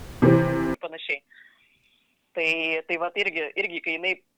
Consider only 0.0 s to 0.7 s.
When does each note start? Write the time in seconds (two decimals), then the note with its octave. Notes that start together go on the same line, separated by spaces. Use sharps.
0.22 C3 E3 C4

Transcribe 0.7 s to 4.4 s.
ir panašiai. Tai, tai va irgi, irgi, kai jinai